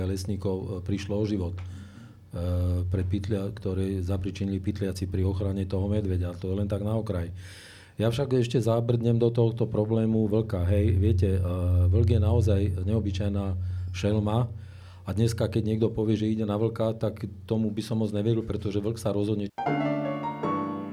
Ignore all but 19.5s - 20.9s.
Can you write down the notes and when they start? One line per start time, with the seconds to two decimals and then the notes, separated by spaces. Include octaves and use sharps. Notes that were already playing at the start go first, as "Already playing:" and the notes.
19.58 G5
19.66 D3 A3 C#4 F5
19.80 E5
19.85 D5
20.05 C#5
20.23 A#5
20.43 G2 E3 A3 D4 C#6